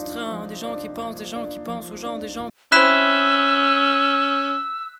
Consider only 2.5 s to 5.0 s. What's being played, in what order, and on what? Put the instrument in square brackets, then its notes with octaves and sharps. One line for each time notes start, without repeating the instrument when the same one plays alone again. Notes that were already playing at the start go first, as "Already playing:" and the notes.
[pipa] C4 E4 [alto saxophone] C#4 [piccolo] E6 [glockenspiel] F#6 B6 E7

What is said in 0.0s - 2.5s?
train, des gens qui pensent, des gens qui pensent aux gens, des gens